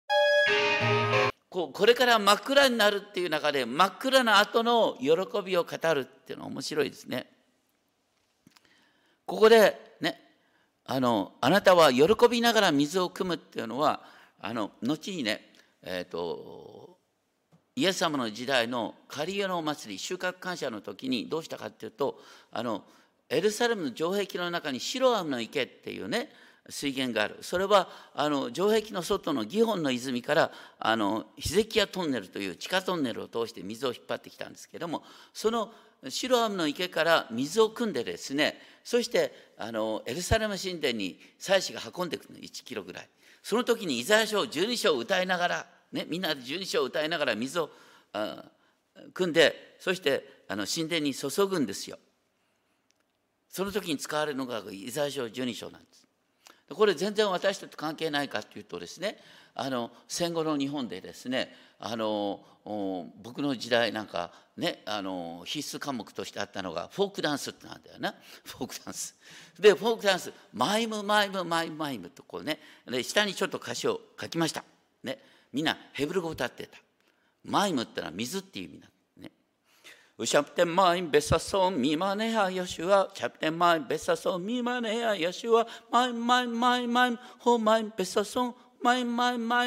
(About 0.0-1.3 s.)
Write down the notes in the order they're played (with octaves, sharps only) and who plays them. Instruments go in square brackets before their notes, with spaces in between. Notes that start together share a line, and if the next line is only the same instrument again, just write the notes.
[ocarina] D5 [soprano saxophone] G#5
[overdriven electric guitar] D4 D#4 [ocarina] G#4
[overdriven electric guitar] A#2 [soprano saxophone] D#5
[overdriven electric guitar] B2 F#3 [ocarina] G#4 [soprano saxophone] C5